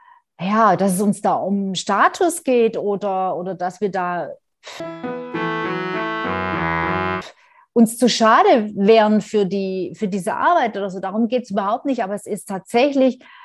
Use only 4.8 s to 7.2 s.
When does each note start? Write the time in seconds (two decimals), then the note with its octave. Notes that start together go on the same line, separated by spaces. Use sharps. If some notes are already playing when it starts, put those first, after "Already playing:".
Already playing: E3 E4
5.03 B3
5.33 E3 A3
5.63 E3 F#3
5.93 A3 E4
6.23 F#2 B3
6.53 E2 E3
6.83 F#2 E3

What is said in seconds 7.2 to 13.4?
uns zu schade wären für, die, für diese Arbeit oder so. Darum geht es überhaupt nicht, aber es ist tatsächlich